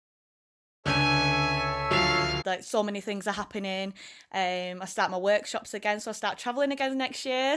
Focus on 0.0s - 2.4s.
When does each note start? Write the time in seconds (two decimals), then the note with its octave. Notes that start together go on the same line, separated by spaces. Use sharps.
0.86 C#2 D3 A4 C#5 E5 G#5 G6 G#6
1.91 D2 F3 F#3 F5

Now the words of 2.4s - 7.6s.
Like so many things are happening. Um, I start my workshops again, so I start traveling again next year.